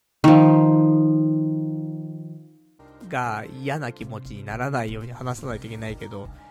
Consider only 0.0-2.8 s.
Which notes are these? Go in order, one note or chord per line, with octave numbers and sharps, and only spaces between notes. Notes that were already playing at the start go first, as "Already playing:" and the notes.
D#3 F3